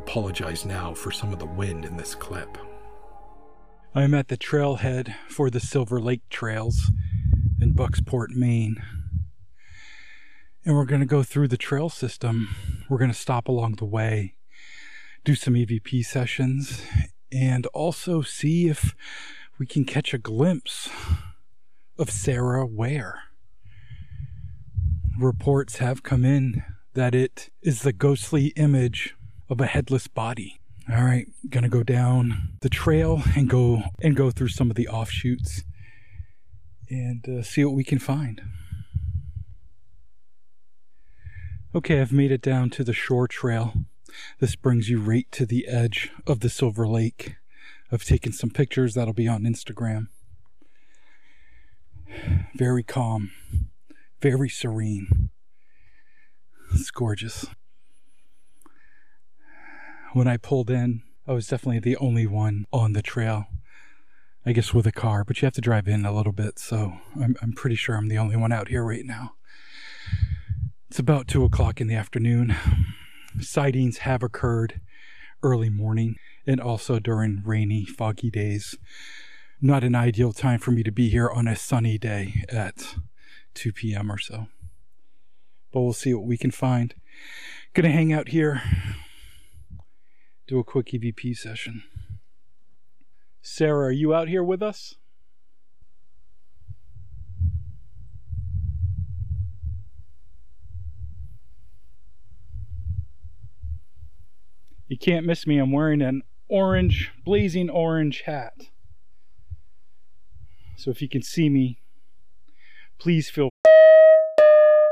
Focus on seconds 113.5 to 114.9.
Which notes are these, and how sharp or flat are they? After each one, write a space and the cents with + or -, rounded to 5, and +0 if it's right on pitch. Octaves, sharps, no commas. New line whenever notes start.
D#5 +30
D#5 -40